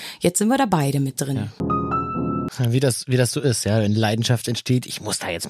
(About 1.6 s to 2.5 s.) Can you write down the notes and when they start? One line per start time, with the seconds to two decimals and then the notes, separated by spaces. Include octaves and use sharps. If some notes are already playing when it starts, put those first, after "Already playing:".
Already playing: E1 E2 C#3 F3 G#3
1.70 D#6
1.91 E6
2.14 E1 E2 C#3 F3 G#3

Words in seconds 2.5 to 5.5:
Ja, wie das wie das so ist, ja, wenn Leidenschaft entsteht, ich muss da jetzt